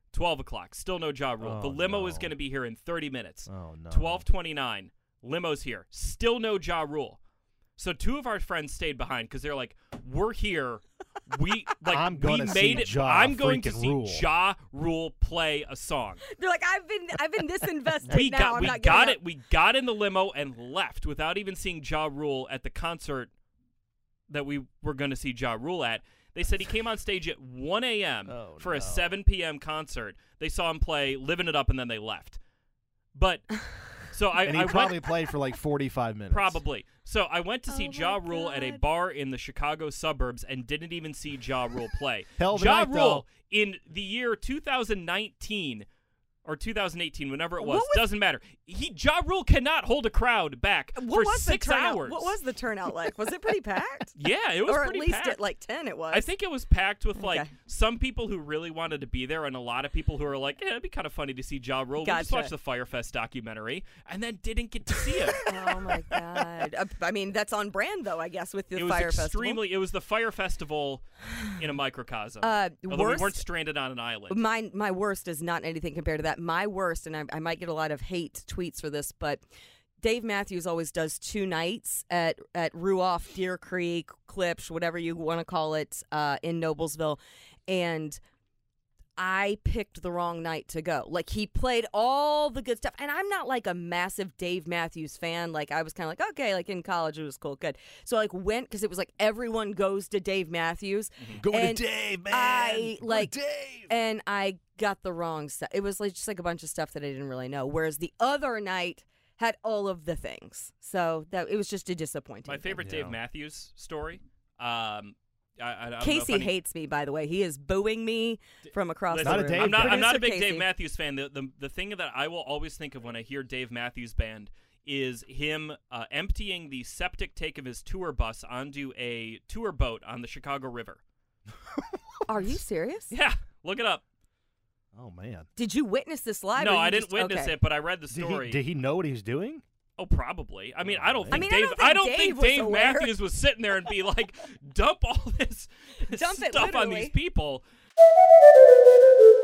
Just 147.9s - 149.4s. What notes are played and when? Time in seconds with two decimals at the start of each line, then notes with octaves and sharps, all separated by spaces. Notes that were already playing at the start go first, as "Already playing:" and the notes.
147.98 E5
148.16 F#5
148.29 E5
148.41 D5
148.55 C5
148.67 B4
148.84 B4
149.01 C5
149.18 A4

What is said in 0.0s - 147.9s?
Twelve o'clock. Still no Ja Rule. Oh, the limo no. is going to be here in thirty minutes. Oh, no. Twelve twenty nine. Limo's here. Still no Ja Rule. So two of our friends stayed behind because they're like, "We're here. We like I'm we gonna made see it. Ja I'm going to see Rule." Ja Rule play a song. They're like, I've been, I've been this invested. We now got I'm we not got it. up. We got in the limo and left without even seeing Ja Rule at the concert that we were going to see Ja Rule at. They said he came on stage at 1 a.m. Oh, for a 7 p.m. concert. They saw him play "Living It Up" and then they left. But so I, and I he went- probably played for like 45 minutes. Probably. So I went to see Oh Ja my Rule at a bar in the Chicago suburbs and didn't even see Ja Rule play. Hell of ja night, Rule though. in the year 2019 or 2018, whenever it was, was- doesn't matter. He Ja Rule cannot hold a crowd back What for was six hours. What was the turnout like? Was it pretty packed? Yeah, it was or at pretty least packed. at like ten, it was. I think it was packed with like Okay. some people who really wanted to be there, and a lot of people who are like, "Yeah, it'd be kind of funny to see Ja Rule." We just watched the Fyre Fest documentary, and then didn't get to see it. oh my god! Uh, I mean, that's on brand though, I guess, with the Fyre Fest. it was fire extremely. It was the Fyre Festival in a microcosm. Uh, Although we weren't stranded on an island. My my worst is not anything compared to that. My worst, and I, I might get a lot of hate tweets for this, but Dave Matthews always does two nights at at Ruoff, Deer Creek, Klipsch, whatever you want to call it, uh, in Noblesville, and. I picked the wrong night to go. Like he played all the good stuff, and I'm not like a massive Dave Matthews fan. Like I was kind of like, okay, like in college it was cool, good. So I, like went because it was like everyone goes to Dave Matthews. Going and to Dave, man. I like Dave. and I got the wrong stuff. It was like just like a bunch of stuff that I didn't really know. Whereas the other night had all of the things. So that it was just a disappointing. My thing. favorite Dave Yeah. Matthews story. Um, I, I, I don't know if Casey any- hates me, by the way. He is booing me from across Listen, the Not a room. Dave I'm not. I'm not a Producer big Dave Matthews fan. The, the the thing that I will always think of when I hear Dave Matthews Band is him uh, emptying the septic tank of his tour bus onto a tour boat on the Chicago River. Are you serious? Yeah, look it up. Oh man. Did you witness this live? no, I didn't just- witness okay. it, but I read the Did story. he, did he know what he was doing? Oh, probably. I mean, I don't I think mean, I Dave. don't think I don't Dave think was Dave aware. Matthews was sitting there and be like, "Dump all this Dump it, stuff on these people."